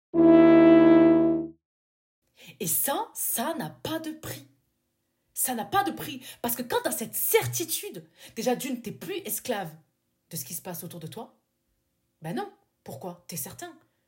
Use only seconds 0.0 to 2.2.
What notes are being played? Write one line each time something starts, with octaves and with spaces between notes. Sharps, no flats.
D#2 D#4 E4